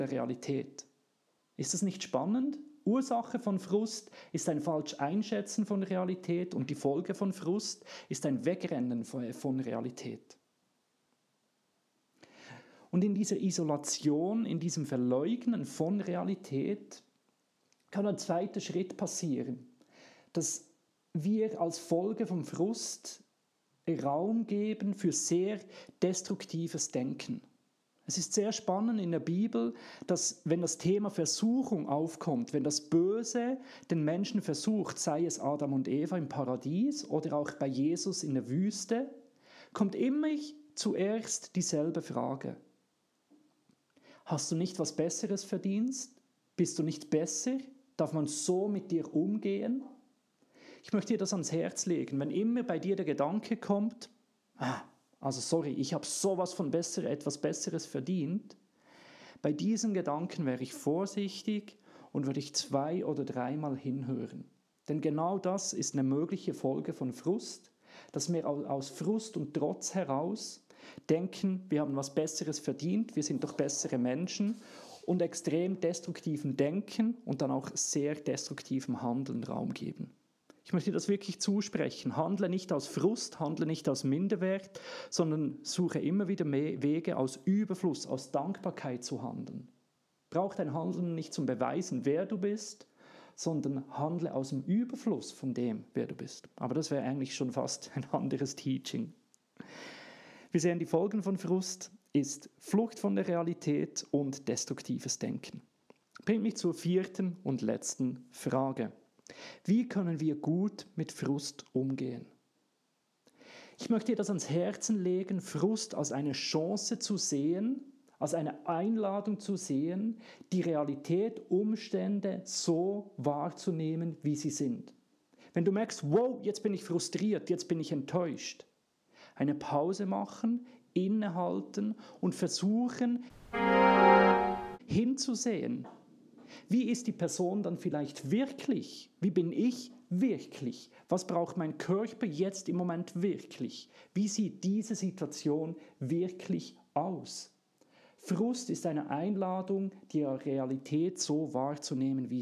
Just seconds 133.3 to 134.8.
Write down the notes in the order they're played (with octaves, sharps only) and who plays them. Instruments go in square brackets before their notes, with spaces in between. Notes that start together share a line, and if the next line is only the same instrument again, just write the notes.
[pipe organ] G3 C4 A#4 [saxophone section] A#3 G#4
[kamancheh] F#4 G#5